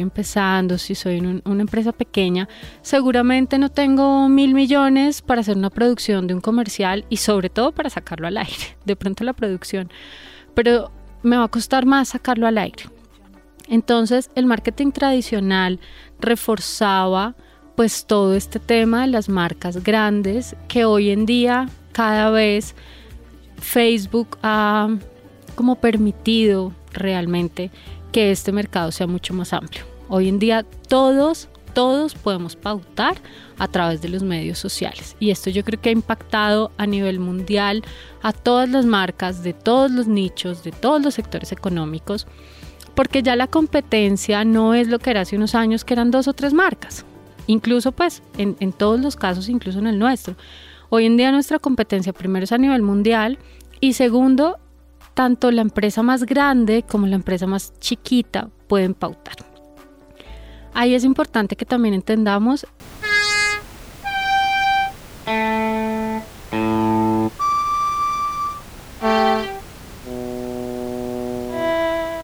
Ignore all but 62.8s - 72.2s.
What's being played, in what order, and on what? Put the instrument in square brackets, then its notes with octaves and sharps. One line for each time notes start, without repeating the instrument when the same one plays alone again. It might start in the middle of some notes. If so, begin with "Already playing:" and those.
[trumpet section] G#4
G5
[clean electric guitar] A3
A2
[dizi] D6
[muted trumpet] A3 [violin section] G4
[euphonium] B2
[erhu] E4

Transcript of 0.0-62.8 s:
empezando, si soy una empresa pequeña, seguramente no tengo mil millones para hacer una producción de un comercial y sobre todo para sacarlo al aire, de pronto la producción. Pero me va a costar más sacarlo al aire. Entonces el marketing tradicional reforzaba pues todo este tema de las marcas grandes que hoy en día cada vez Facebook ha como permitido realmente que este mercado sea mucho más amplio. Hoy en día todos todos podemos pautar a través de los medios sociales. Y esto yo creo que ha impactado a nivel mundial a todas las marcas de todos los nichos, de todos los sectores económicos, porque ya la competencia no es lo que era hace unos años, que eran dos o tres marcas. Incluso pues en, todos los casos, incluso en el nuestro. Hoy en día nuestra competencia primero es a nivel mundial y segundo, tanto la empresa más grande como la empresa más chiquita pueden pautar. Ahí es importante que también entendamos